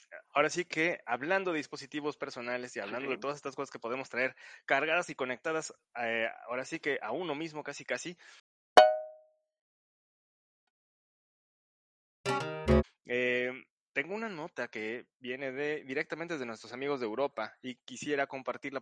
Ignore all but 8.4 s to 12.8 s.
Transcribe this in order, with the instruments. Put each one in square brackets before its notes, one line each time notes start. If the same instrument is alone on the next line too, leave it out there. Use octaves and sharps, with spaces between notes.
[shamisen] D#5 F#5
[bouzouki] G3 C#4
D#3
[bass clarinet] D2 [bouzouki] C#3 C#4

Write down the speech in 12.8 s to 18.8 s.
eh, tengo una nota que viene de directamente de nuestros amigos de Europa y quisiera compartirla